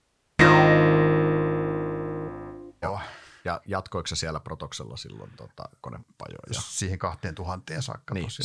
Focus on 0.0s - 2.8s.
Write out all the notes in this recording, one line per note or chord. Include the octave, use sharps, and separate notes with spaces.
G#1 D#3 D4 F4 C5 A#6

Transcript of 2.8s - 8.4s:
joo. Ja jatkoiko siellä Protoksella silloin tota, konepajoja? Siihen kahteen tuhanteen saakka niin, tosiaan.